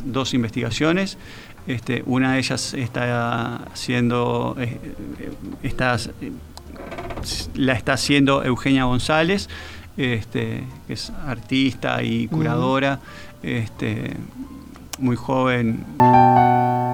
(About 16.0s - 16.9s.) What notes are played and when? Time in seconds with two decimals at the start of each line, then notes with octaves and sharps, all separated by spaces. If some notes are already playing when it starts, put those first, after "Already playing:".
Already playing: B2 A5
16.13 G5
16.36 F#5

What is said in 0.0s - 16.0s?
dos investigaciones. Este, una de ellas está haciendo, eh, la está haciendo Eugenia González, este, que es artista y curadora, este, muy joven,